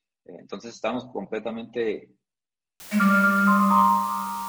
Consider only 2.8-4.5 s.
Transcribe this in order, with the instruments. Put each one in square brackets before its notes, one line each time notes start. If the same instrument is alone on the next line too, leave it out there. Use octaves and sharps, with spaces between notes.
[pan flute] G#3
[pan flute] G3 [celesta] D6 F6
[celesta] D6 F6
C6 D#6
C6
A#5 D6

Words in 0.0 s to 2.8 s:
Eh, entonces, estamos completamente,